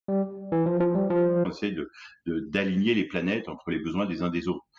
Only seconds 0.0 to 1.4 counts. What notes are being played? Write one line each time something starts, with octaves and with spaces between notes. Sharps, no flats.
G3
E3
F3
F3
G3
F3